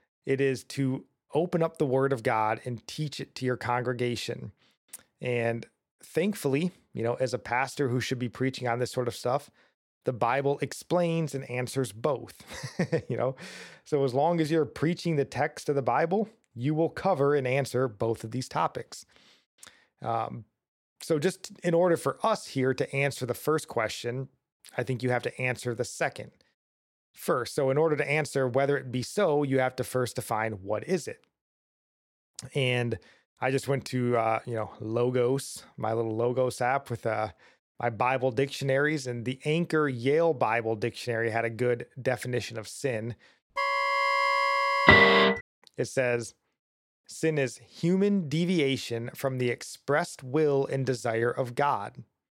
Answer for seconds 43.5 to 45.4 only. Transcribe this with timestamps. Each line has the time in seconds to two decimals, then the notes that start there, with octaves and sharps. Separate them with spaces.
43.57 C#5 B5 C6
44.89 G3 A#4 B6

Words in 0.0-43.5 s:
It is to open up the word of God and teach it to your congregation. And thankfully, you know, as a pastor who should be preaching on this sort of stuff, the Bible explains and answers both. you know, so as long as you're preaching the text of the Bible, you will cover and answer both of these topics. Um, so, just in order for us here to answer the first question, I think you have to answer the second first. So, in order to answer whether it be so, you have to first define what is it. And I just went to uh, you know Logos, my little Logos app with uh, my Bible dictionaries, and the Anchor Yale Bible Dictionary had a good definition of sin.